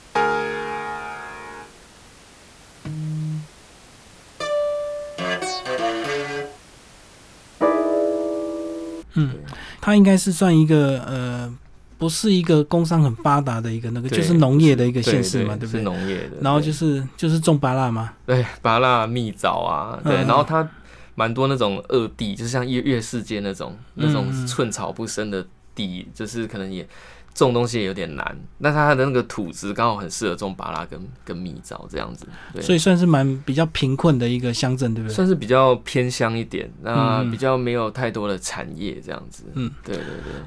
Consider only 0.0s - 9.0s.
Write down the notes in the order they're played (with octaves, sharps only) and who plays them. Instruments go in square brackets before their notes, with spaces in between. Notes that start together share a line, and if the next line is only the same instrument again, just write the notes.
[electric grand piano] D2 G#4 A#4 G#5 F6
[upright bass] D#3
[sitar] D5
F2
F#4
B2
A2
C#3
[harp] D#4 E4 G#4 B4 D5